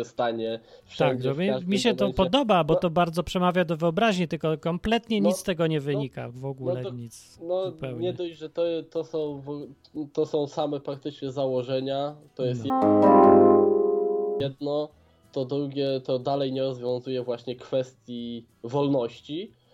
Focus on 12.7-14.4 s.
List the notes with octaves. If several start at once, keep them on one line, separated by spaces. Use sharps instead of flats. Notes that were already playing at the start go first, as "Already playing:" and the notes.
Already playing: C4
G#2
G3 C4 F4
G#2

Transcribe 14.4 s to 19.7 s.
jedno, to drugie to dalej nie rozwiązuje właśnie kwestii wolności,